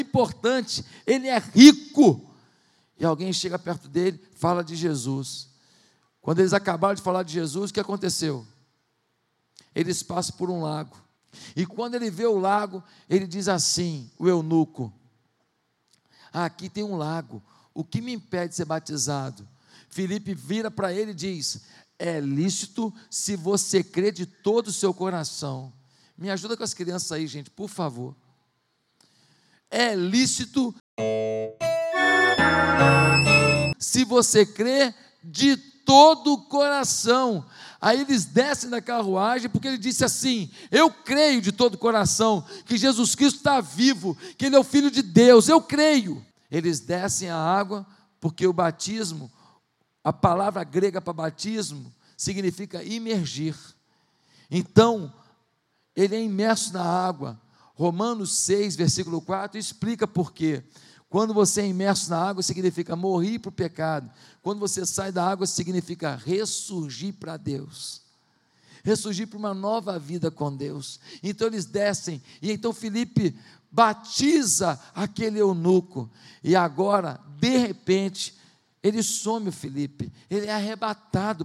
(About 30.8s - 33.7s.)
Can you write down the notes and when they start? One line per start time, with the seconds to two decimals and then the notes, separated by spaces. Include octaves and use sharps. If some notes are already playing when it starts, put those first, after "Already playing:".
30.98 A2
31.61 E4 B5
31.95 G2 F#4 C#6 A6
32.38 E2 C#4 D#4 G#5
32.79 C#3 A#3 C#5 E7
33.25 G#3 D4 D#4 A4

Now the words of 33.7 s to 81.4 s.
se você crê de todo o coração. Aí eles descem da carruagem, porque ele disse assim: Eu creio de todo o coração que Jesus Cristo está vivo, que Ele é o Filho de Deus, eu creio. Eles descem a água, porque o batismo, a palavra grega para batismo, significa imergir. Então, ele é imerso na água. Romanos 6, versículo 4, explica por quê. Quando você é imerso na água, significa morrer para o pecado. Quando você sai da água, significa ressurgir para Deus. Ressurgir para uma nova vida com Deus. Então eles descem, e então Felipe batiza aquele eunuco. E agora, de repente, ele some o Felipe. Ele é arrebatado